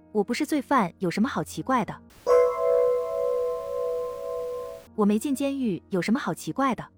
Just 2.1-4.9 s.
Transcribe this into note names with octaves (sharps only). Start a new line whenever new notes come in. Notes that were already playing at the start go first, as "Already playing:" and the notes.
B4 C#5 E5 C6